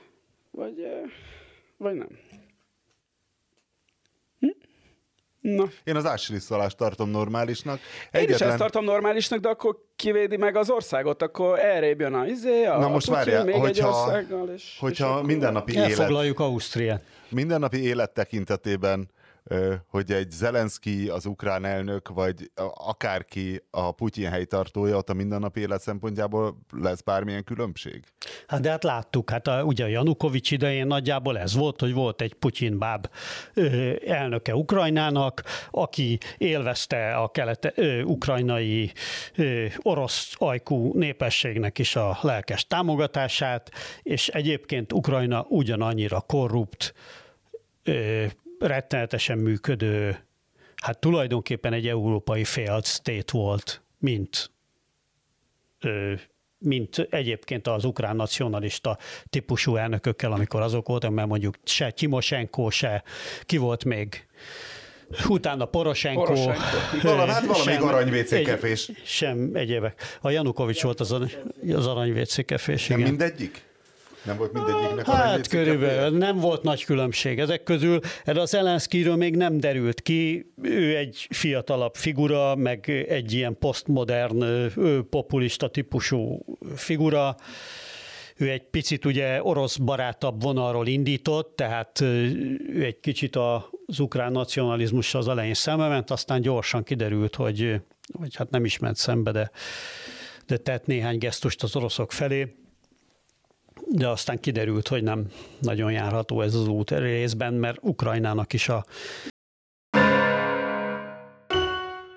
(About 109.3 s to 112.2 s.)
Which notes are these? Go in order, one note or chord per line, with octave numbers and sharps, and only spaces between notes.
G#2 C#3 B4 C5 A6 F7
F#4 F#7